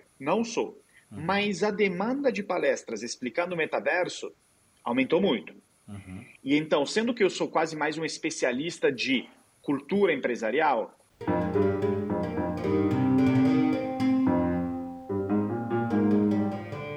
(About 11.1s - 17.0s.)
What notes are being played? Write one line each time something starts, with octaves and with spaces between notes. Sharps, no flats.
A#3
F2
G#3
G2 G#3
G3
G2 G#3
F2
A#3
F2
F3
G2 D#3
C3
D3
C3
D3
D#3
C4
C4
F2
G2
G#2
A#2
A#2
G#2 A#3
G#3
G3
F3
D3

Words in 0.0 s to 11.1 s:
Não sou. Uhum. Mas a demanda de palestras explicando o metaverso aumentou muito. Uhum. E então, sendo que eu sou quase mais um especialista de cultura empresarial